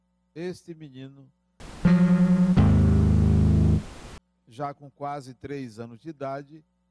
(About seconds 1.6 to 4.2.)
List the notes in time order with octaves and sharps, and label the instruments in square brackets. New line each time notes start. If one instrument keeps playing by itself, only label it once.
[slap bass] F3 F#3
D#2 G#2 C3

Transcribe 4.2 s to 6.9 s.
já com quase três anos de idade,